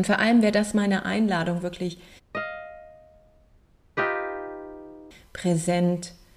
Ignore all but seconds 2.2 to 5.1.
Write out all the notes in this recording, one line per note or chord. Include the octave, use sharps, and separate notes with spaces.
D#5 F5
D#4 F4 G4 B4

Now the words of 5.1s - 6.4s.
präsent